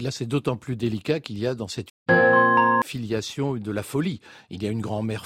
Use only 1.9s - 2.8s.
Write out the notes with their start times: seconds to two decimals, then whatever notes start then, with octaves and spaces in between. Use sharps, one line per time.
2.09 A#2 F3 C4 G#6
2.33 C6
2.57 A#5